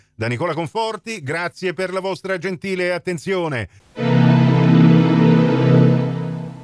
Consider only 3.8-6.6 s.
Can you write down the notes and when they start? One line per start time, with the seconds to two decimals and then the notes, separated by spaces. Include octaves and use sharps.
3.94 C3 E3 A#3 D#4 A4 B4